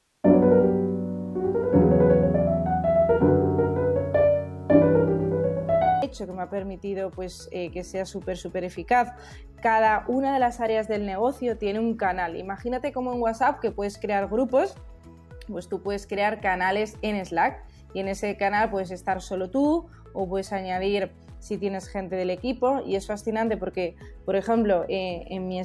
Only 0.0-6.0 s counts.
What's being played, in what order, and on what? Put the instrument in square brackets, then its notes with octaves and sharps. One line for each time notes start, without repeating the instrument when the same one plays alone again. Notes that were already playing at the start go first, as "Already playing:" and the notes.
[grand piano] G2 F#3 B3 D4 D5
C#5
B4
A#4
G4
F#4
G4
A#4
B4
E2 C#3 F#3 C#5
B4
C#5
B4
C#5
C#5
D5
E5
F#5
E5
E5
A#4
F#2 D3 F#3 B4
G4
A#4
B4
C#5
D5
G2 E3 G3 C#4 D5
B4
A#4
G4
G4
B4
C#5
C#5
E5
F#5